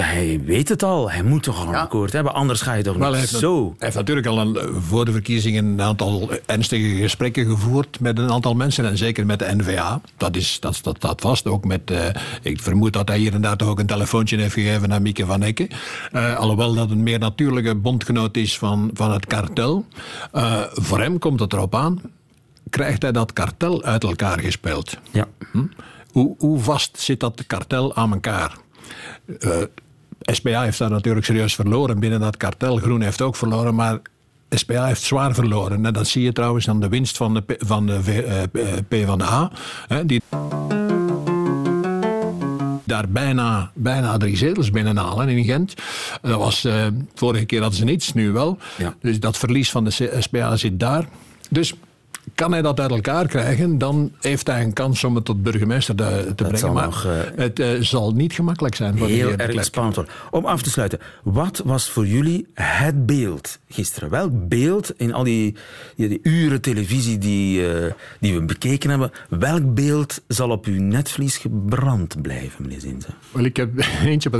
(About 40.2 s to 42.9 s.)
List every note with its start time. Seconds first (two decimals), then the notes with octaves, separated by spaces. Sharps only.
40.33 D2
40.51 D2
40.71 G#3
40.89 F3
41.08 D2
41.27 F3
41.46 C#3
41.65 F3
41.84 F#3
42.03 A3
42.22 F2
42.41 C#3
42.59 C#3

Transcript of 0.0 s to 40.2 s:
hij weet het al. Hij moet toch al een Ja. akkoord hebben, anders ga je toch niet zo... hij heeft natuurlijk al een, voor de verkiezingen een aantal ernstige gesprekken gevoerd met een aantal mensen. En zeker met de NVA. Dat, is, dat, dat, dat vast ook met. eh, ik vermoed dat hij hier en daar toch ook een telefoontje heeft gegeven naar Mieke van Ecke. Eh, alhoewel dat een meer natuurlijke bondgenoot is van, van het kartel. Eh, voor hem komt het erop aan. Krijgt hij dat kartel uit elkaar gespeeld? Ja. Hm? Hoe, hoe vast zit dat kartel aan elkaar? SPA heeft daar natuurlijk serieus verloren binnen dat kartel. Groen heeft ook verloren, maar SPA heeft zwaar verloren. En dat zie je trouwens aan de winst van de, P- van de eh, P van de A. Hè, die